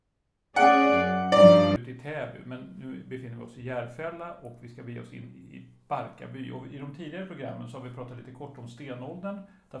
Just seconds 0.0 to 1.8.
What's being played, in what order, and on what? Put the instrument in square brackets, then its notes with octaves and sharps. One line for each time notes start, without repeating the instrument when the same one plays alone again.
[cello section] C#4 G#4 D5 [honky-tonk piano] F#5
[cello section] F#2
[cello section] G2 F3 D#4 [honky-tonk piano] D5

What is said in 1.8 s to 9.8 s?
ute i Täby, men nu befinner vi oss i Järfälla och vi ska bege oss in i Barkarby. Och I de tidigare programmen så har vi pratat lite kort om stenåldern. Där